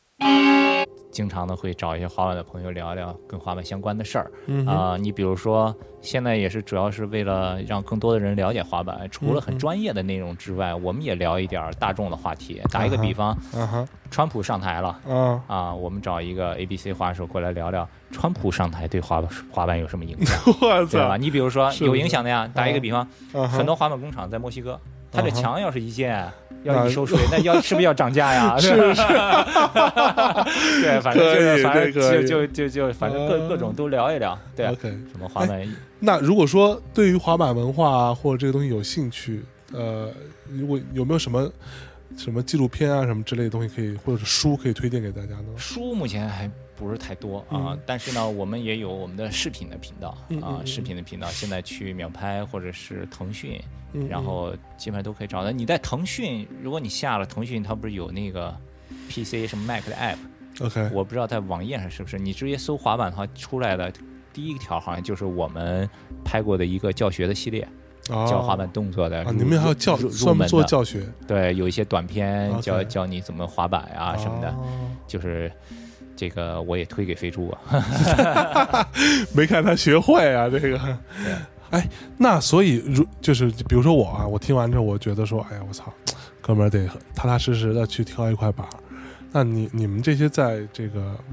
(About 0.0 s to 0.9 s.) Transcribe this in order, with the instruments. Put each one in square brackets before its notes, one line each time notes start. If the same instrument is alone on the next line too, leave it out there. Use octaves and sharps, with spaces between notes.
[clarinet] C#4 [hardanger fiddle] G4 C#5 [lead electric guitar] G#5 C6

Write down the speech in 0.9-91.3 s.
经常的会找一些滑板的朋友聊聊跟滑板相关的事儿。啊、你比如说，现在也是主要是为了让更多的人了解滑板，除了很嗯专业的内容之外，我们也聊一点大众的话题。打一个比方，川普上台了。啊，啊，我们找一个 A B C 滑手过来聊聊川普上台对滑 滑板有什么影响， 我对吧？你比如说有影响的呀，打一个比方，很多滑板工厂在墨西哥，它这墙要是一建，要一收税，那要 是不是要涨价呀？是是，对，反正就是反正就就就就反正各啊各种都聊一聊，对啊，OK，什么滑板 那如果说对于滑板文化啊或者这个东西有兴趣，呃，如果有没有什么什么纪录片啊什么之类的东西可以，或者是书可以推荐给大家呢？书目前还不是太多啊，嗯但是呢，我们也有我们的视频的频道啊，视频的频道现在去秒拍或者是腾讯，嗯然后基本上都可以找到。你在腾讯，如果你下了腾讯，它不是有那个 PC 什么 Mac 的 App，OK，我不知道在网页上是不是，你直接搜滑板的话，出来的 第一条好像就是我们拍过的一个教学的系列，哦。教滑板动作的啊，入。你们还有教入门门的。做教学？对，有一些短片教教你怎么滑板啊什么的，哦就是这个我也推给飞猪啊。没看他学会啊，这个。哎，那所以如就是比如说我啊，我听完之后，我觉得说，哎呀，我操，哥们儿得踏踏实实的去挑一块板儿。那你你们这些在这个